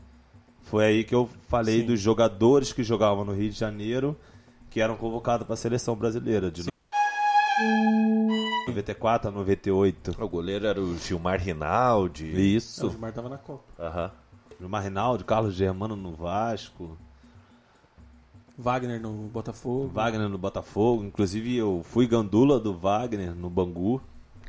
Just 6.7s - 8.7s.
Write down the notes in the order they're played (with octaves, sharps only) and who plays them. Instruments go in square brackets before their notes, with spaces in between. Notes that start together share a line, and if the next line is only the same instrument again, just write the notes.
[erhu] G#5
[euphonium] A3
[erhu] B5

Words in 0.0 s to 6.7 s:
Foi aí que eu falei Sim. dos jogadores que jogavam no Rio de Janeiro que eram convocados para a seleção brasileira, de Sim.